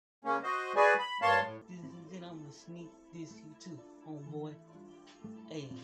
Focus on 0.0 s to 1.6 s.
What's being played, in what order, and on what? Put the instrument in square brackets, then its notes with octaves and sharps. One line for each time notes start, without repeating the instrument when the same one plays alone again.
[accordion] C#3 A#3 C#4
F#4 C5 D#5
F#4 G#4 B4 D5 G#5
B5
G2 A#3 C#5 F5 A5 C6
A2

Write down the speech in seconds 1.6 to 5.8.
this, then I'ma sneak this you too, homeboy. Hey,